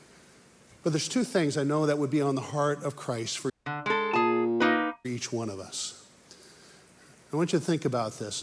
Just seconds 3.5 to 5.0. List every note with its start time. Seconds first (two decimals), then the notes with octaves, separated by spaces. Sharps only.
3.66 D3
3.86 G#3 A4
4.13 A#2 G#4 A5
4.60 A#3 D#4 B4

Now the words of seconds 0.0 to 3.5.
But there's two things I know that would be on the heart of Christ for